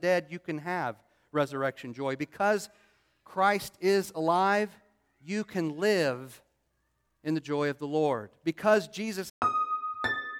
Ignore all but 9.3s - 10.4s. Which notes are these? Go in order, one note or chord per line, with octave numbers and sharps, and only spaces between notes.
D#6
A6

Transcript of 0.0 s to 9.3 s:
dead, you can have resurrection joy. Because Christ is alive, you can live in the joy of the Lord. Because Jesus